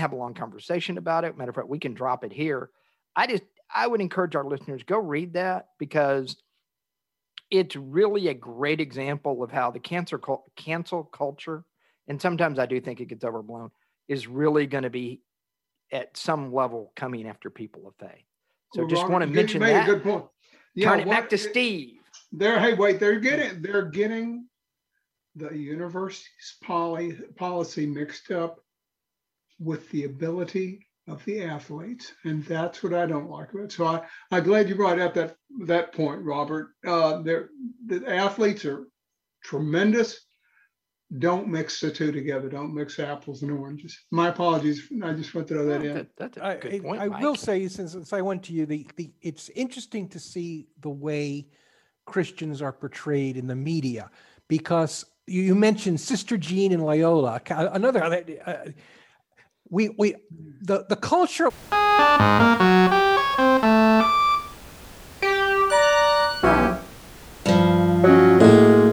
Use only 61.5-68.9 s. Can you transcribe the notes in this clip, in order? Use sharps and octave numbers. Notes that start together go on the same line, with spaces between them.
G#4
D4
G#2
A#3
F#3
G4
C#5
C4
A3
D6
G4
D5 A#5 F#6
B1 E3 C#4 G4
G2 F3
F#3 C#4 D#5
A2 F#3 G#3 A#3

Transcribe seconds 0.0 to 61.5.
have a long conversation about it. Matter of fact, we can drop it here. I just, I would encourage our listeners go read that because it's really a great example of how the cancer cancel culture, and sometimes I do think it gets overblown, is really going to be at some level coming after people of faith. So Well, just Robert, want to you mention made that. a good point. Yeah, Turn it back to Steve. They're hey, wait, they're getting they're getting the university's poly, policy mixed up with the ability of the athletes, and that's what I don't like about it. So I, I'm glad you brought up that that point, Robert. Uh, the athletes are tremendous. Don't mix the two together. Don't mix apples and oranges. My apologies. I just want to throw that in. That- that's a I, good I- point. I Mike. will say, since, since I went to you, the, the it's interesting to see the way Christians are portrayed in the media because you, you mentioned Sister Jean and Loyola. Another, uh, we we the the culture